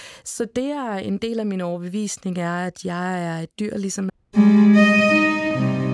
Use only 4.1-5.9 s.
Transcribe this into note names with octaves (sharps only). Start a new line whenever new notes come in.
G3 G#3
D#5
D#4
C3 G3